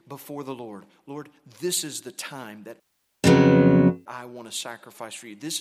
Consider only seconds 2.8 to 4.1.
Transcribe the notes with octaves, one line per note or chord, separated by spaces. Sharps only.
F2 C#3 F#3 B3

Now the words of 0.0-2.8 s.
before the Lord. Lord, this is the time that